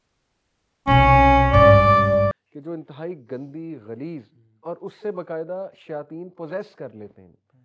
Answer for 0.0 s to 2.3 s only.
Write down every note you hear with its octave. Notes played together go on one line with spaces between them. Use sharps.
B1 C3 C#4
G#1 G2 D5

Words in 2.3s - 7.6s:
کہ جو انتہائی گندی غلیظ اور اس سے باقاعدہ شیاطین پوزیس کر لیتے ہیں۔